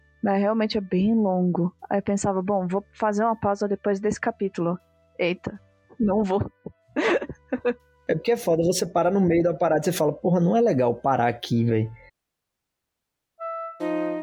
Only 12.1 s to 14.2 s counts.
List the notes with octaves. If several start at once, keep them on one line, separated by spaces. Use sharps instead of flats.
E5
F3 D#4 D#5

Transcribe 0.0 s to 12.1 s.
Mas realmente é bem longo. Aí eu pensava, bom, vou fazer uma pausa depois desse capítulo. Eita, não vou. É porque é foda, você para no meio da parada e você fala, porra, não é legal parar aqui, velho.